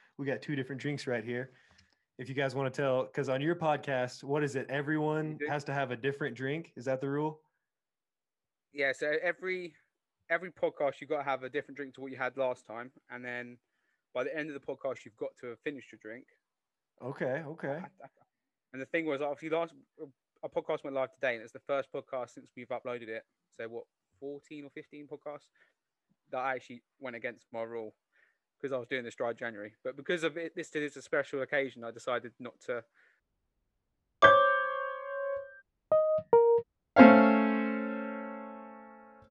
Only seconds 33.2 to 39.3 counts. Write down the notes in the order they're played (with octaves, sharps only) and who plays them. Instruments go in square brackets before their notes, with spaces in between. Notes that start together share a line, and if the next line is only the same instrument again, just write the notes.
[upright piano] C5 C#5 G6 [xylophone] D6
[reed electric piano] D#5
A#4
[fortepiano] A3 C#4 C5 C#5 F5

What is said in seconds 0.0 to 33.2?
we got two different drinks right here. If you guys want to tell, because on your podcast, what is it? Everyone has to have a different drink. Is that the rule? Yeah. So every every podcast you've got to have a different drink to what you had last time, and then by the end of the podcast you've got to have finished your drink. Okay, okay. And the thing was, obviously, last our podcast went live today, and it's the first podcast since we've uploaded it. So what, fourteen or fifteen podcasts that I actually went against my rule because I was doing this dry January. But because of it, this is a special occasion, I decided not to.